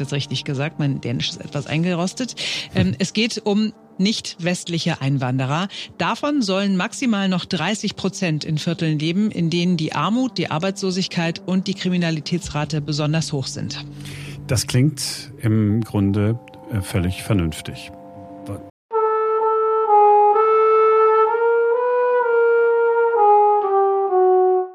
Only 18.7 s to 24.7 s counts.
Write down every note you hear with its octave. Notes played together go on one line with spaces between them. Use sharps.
A4
A4
G#4
A4
A#4
B4
A#4
G#4
G4
F#4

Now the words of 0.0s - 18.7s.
jetzt richtig gesagt. Mein Dänisch ist etwas eingerostet. Ähm, es geht um nicht westliche Einwanderer. Davon sollen maximal noch 30 Prozent in Vierteln leben, in denen die Armut, die Arbeitslosigkeit und die Kriminalitätsrate besonders hoch sind. Das klingt im Grunde äh, völlig vernünftig